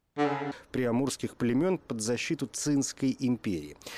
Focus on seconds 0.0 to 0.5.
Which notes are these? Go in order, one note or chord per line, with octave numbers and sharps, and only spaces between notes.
D3
C#3